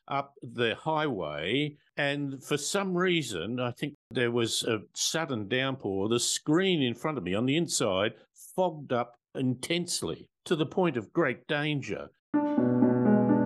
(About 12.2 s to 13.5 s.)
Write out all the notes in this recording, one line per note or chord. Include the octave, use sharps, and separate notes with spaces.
D4
B2
B2
G#3
D4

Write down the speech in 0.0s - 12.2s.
up the highway, and for some reason, I think there was a sudden downpour. The screen in front of me on the inside fogged up intensely to the point of great danger.